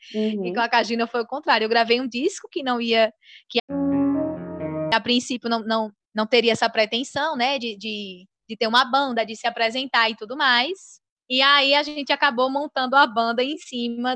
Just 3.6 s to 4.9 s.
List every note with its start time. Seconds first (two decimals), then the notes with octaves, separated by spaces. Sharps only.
3.70 F2 C#4
3.92 C3
4.15 F2 D#4
4.37 F2
4.60 D#3 D#4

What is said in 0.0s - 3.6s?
Uhum. E com a Cagina foi o contrário. Eu gravei um disco que não ia, que